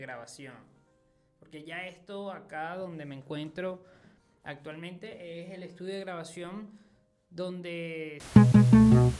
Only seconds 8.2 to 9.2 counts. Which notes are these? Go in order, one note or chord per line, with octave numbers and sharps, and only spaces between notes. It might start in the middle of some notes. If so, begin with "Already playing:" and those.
B2 G#3
B2 G#3
C#2 A3
B2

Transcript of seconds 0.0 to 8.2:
grabación. Porque ya esto acá donde me encuentro actualmente es el estudio de grabación donde